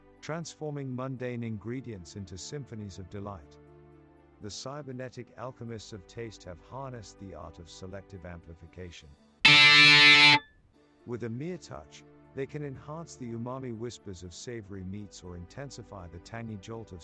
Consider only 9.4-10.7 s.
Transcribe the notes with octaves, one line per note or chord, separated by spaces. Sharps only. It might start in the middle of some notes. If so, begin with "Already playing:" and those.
D4 A4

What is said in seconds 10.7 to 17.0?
With a mere touch, they can enhance the umami whispers of savory meats or intensify the tangy jolt of